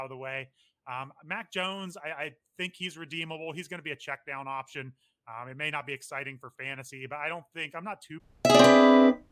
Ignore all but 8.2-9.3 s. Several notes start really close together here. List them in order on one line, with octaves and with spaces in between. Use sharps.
E5 G#4 D4 C4 B4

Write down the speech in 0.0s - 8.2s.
of the way. Um, Mac Jones, I, I, think he's redeemable. He's going to be a check down option. Um, it may not be exciting for fantasy, but I don't think I'm not too